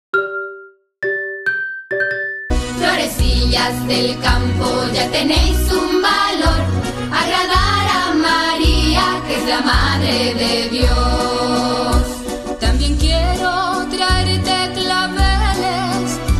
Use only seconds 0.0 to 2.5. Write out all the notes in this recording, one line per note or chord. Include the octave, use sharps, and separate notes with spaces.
G4 D5 F6
G4 D5 A6
G6
G4 D5 A6
G6
A6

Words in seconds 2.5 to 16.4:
Florecillas del campo, ya tenéis un valor, agradar es la Madre de Dios. También quiero traerte claveles